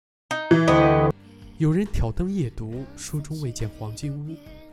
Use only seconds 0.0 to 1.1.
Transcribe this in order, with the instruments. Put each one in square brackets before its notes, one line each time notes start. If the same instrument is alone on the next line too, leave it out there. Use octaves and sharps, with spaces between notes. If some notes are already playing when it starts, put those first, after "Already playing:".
[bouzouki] D#4
[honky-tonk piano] E3
[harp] D2 [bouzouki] B3 G4 D#5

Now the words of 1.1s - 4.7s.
有人挑灯夜读，书中未见黄金屋；